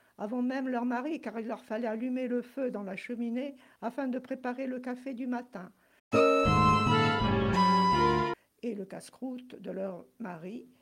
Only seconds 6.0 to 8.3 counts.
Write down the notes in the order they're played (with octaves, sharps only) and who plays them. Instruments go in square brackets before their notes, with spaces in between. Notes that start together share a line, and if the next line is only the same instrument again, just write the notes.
[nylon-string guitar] C#4 A#4 D#5 [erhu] E6
[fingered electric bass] D#1 D#3 [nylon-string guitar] G#2 [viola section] A3 C6
[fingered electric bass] A#2 D#3 [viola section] A4 F5 B5
[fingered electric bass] F#1 A2 [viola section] G3 C#4
[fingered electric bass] F#3 [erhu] B5
[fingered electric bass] D2 [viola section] F4 A#4